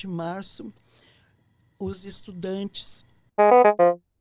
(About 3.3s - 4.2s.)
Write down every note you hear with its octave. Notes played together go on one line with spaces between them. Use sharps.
G#3
B3
G#3
F3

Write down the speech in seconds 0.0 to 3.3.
de março, os estudantes